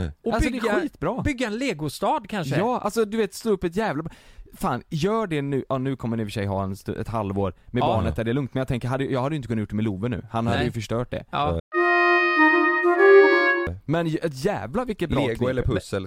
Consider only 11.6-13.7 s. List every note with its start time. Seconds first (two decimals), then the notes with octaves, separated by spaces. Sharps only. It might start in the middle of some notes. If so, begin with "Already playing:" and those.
11.74 F4 D#5
12.36 D#4
12.52 F4
12.83 F4
12.98 G4 C#5
13.22 D#4
13.29 F4